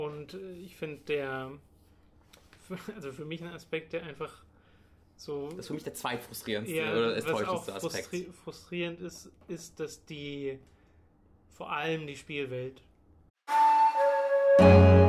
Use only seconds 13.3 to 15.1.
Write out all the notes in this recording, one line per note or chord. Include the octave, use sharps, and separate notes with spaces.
A5
C#5
F#2 G#3 G#5